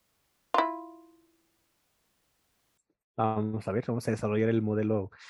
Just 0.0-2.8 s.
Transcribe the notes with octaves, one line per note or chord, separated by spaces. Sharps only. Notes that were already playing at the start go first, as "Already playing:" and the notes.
E4 F4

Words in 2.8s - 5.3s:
vamos a ver, vamos a desarrollar el modelo